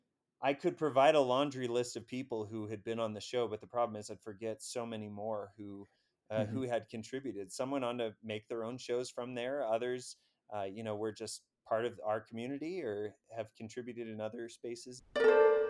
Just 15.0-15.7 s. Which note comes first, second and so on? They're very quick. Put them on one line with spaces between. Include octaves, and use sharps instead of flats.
D5 A#4 A4 C5